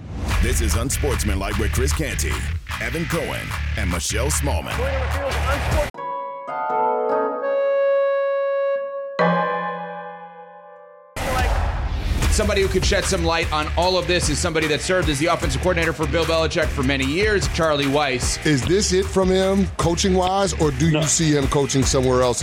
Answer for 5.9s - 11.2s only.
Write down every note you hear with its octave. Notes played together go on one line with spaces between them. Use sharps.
C#5 B5
D#5 F5 F#5 A5
B3 A4
C#4 D#4
C#5
F3 B4 C5 D5 D#5 G#5